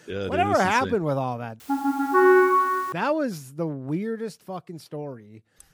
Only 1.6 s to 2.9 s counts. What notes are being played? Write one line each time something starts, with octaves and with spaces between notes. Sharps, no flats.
C#4
C#4
C#4
F#4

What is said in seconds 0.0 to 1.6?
Yeah, dude, Whatever insane. happened with all that?